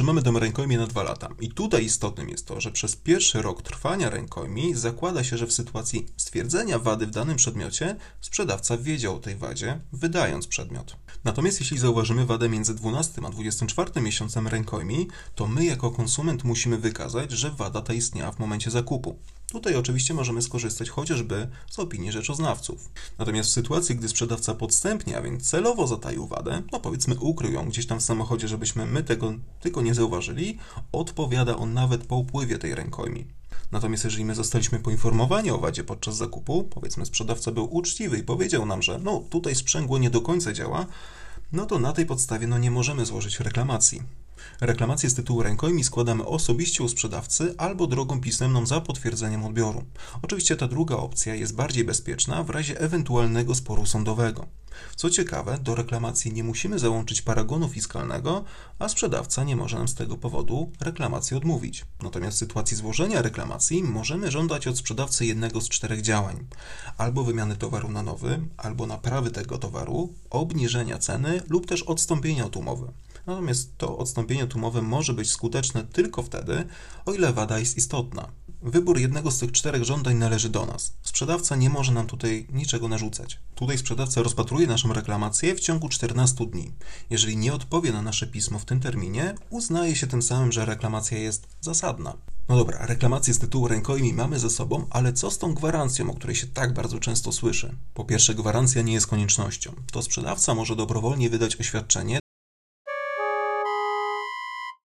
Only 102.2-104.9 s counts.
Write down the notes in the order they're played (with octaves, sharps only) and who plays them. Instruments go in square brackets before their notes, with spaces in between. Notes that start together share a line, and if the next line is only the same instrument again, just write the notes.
[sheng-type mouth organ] C#5 D5
[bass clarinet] G#4
[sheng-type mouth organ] B5 C6